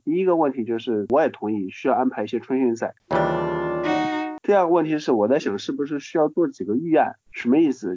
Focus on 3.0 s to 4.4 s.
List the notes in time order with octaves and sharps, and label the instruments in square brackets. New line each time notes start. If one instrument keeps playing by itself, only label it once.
[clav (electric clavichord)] D#2 E3 G3 [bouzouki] C#3 D4 [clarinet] F4
[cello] D#4 F#4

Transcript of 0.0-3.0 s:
第一个问题就是，我也同意需要安排一些春训赛。